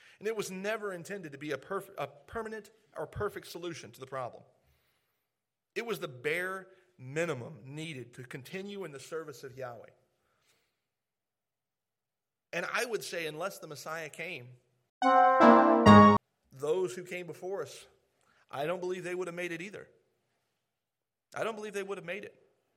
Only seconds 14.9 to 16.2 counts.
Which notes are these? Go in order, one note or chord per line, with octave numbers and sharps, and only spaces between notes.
C4 F#5
A#3 D4 E4
G#2 G#3 A#5 C#6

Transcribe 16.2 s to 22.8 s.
those who came before us, I don't believe they would have made it either. I don't believe they would have made it.